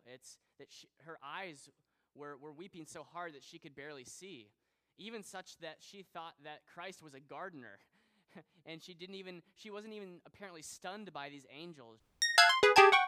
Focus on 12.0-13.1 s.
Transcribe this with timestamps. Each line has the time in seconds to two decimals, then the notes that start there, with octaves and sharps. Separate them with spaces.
12.22 A#6
12.38 F5 A5 E6 F#6 G#6
12.49 C6
12.63 G#4 B4
12.76 G4 G#4 G5 A5 G#6
12.92 F#5 G5 C#6